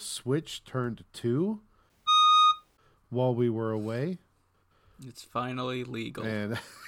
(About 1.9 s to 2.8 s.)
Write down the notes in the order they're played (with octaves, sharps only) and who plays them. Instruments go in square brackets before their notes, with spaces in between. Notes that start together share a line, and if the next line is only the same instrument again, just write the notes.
[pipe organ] D#6